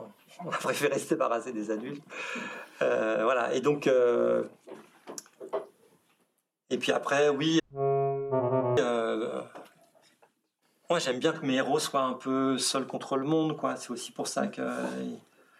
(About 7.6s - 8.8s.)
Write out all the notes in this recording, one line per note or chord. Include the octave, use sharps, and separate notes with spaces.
C#3
C3
B2
C3
B2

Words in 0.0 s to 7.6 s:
on a préféré se débarrasser des adultes. Euh, voilà, et donc. Euh, et puis après, oui.